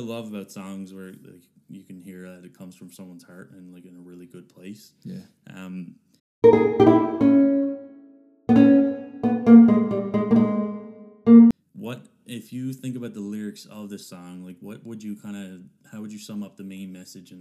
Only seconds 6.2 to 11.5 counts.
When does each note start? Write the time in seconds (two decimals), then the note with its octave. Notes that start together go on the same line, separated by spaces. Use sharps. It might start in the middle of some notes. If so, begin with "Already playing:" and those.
6.44 A#4
6.53 G#4
6.80 G4
6.87 E4
7.21 C#4
8.49 B3
8.56 C#4
9.23 B3
9.46 A#3
9.68 G#3
9.91 G3
10.14 G#3
10.31 A#3
10.36 G#3
11.26 A#3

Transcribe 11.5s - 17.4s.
what if you think about the lyrics of this song? Like, what would you kind of how would you sum up the main message in